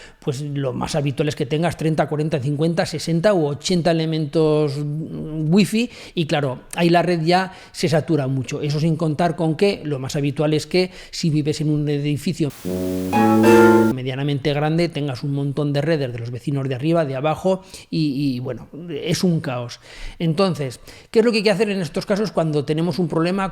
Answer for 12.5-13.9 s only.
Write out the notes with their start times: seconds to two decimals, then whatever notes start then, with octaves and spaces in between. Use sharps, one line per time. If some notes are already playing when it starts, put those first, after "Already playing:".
12.65 F#2
13.13 A2 F#4 A4 C#5 G#5
13.43 F4 A#4 C5 D5 A5